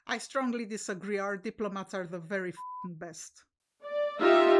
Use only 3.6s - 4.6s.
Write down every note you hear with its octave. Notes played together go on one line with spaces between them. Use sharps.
D5
D#4 F4 G4 E5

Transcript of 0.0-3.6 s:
I strongly disagree. Our diplomats are the very best.